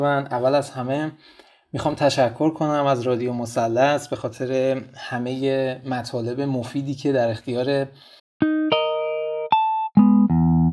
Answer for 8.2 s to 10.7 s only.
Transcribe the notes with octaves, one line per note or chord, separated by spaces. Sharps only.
D#4
A#4 D#5
A5
G#3 B3
E2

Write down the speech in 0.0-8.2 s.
اول از همه می‌خوام تشکر کنم از رادیو مسلس به خاطر همه مطالب مفیدی که در اختیار